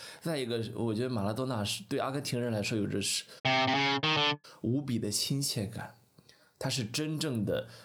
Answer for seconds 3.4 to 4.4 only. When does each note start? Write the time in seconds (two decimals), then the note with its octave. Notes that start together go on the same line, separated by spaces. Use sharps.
3.45 C3
3.67 C3
3.75 C#3
4.03 D#3
4.17 D3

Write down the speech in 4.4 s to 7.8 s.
无比的亲切感，他是真正的。